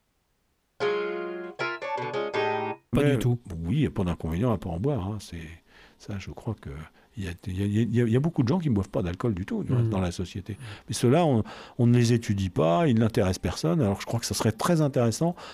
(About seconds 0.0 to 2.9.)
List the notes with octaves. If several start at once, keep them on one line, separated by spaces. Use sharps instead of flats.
F#3 G#3 F4
F4 A#4 E5 G#5
D4 C#5 A5
B2 D3
G#3 C#4 F4
A2 G#3 D#4 G4